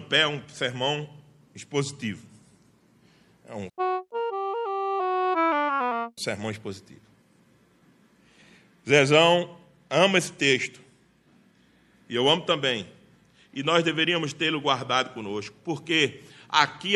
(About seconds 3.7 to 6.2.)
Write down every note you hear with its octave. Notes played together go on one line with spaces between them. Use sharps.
F#4
A#4
G4
A#4
G4
F#4
E4
D4
C#4
B3
A#3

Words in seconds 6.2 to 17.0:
sermão expositivo. Zezão ama esse texto. E eu amo também. E nós deveríamos tê-lo guardado conosco, porque aqui